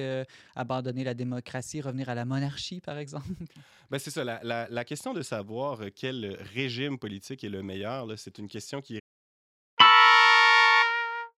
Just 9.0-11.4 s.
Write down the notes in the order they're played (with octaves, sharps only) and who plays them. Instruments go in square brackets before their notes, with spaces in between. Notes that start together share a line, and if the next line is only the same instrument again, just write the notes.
[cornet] A#4 [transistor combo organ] A5 C#6 [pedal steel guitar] B5 E6